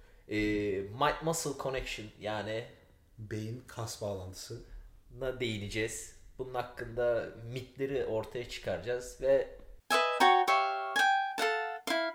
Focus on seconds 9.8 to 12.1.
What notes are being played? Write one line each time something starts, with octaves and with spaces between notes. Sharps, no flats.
B4 D#5 E5 G#5
F#4 C#5 G5 A#5
G4 C#5 E5 F5
G5 G#5
A4 F5 F#5 A5
E4 F5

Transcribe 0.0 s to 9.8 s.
e, Mind Muscle Connection yani Beyin kas bağlantısı. na değineceğiz. Bunun hakkında mitleri ortaya çıkaracağız ve